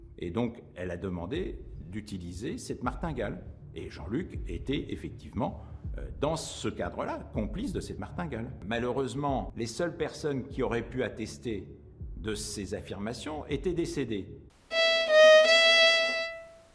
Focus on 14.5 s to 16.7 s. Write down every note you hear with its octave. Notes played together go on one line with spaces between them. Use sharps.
E5
D#5
E5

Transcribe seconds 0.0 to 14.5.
Et donc, elle a demandé d'utiliser cette martingale. Et Jean-Luc était effectivement, euh, dans ce cadre-là, complice de cette martingale. Malheureusement, les seules personnes qui auraient pu attester de ces affirmations étaient décédées.